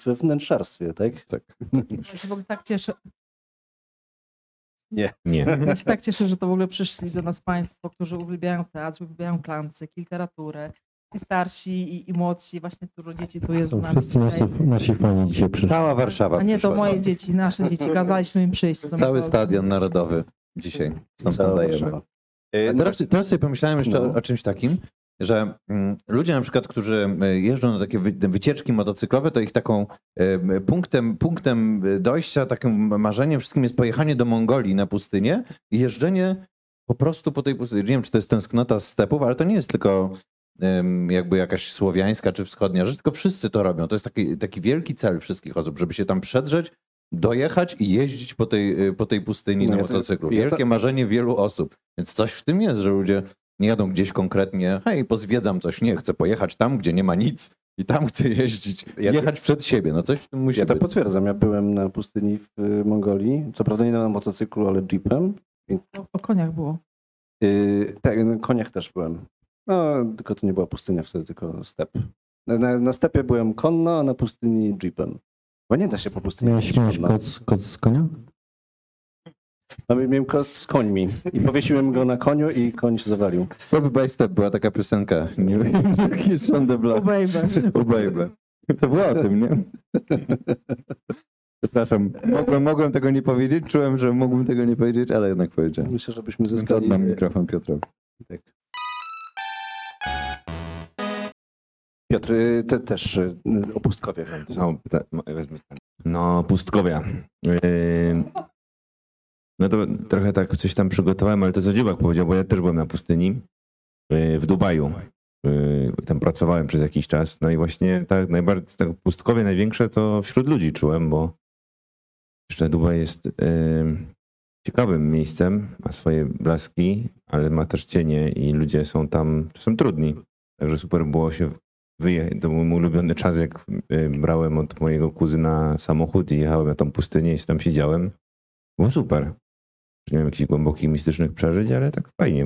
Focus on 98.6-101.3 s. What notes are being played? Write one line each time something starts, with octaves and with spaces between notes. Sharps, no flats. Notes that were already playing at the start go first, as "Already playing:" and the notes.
B5 D#6
E6
G5 A5
C#2 F#5 G#5
E2
G#3 B3 D#5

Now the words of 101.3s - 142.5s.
Piotr, y, ty też y, o pustkowie. Ten. No, pustkowia. No to trochę tak coś tam przygotowałem, ale to co Dziubak powiedział, bo ja też byłem na pustyni yy, w Dubaju. Yy, Tam pracowałem przez jakiś czas. No i właśnie tak najbardziej tak pustkowie największe to wśród ludzi czułem, bo jeszcze Dubaj jest ciekawym miejscem, ma swoje blaski, ale ma też cienie i ludzie są tam czasem trudni. Także super było się. To był mój ulubiony czas, jak y, brałem od mojego kuzyna samochód i jechałem na tą pustynię i tam siedziałem. Było super. Nie miałem jakichś głębokich, mistycznych przeżyć, ale tak fajnie,